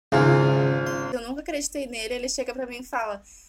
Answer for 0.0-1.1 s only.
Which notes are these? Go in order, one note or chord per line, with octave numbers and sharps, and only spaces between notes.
G#1 C#3 E3 F4
C6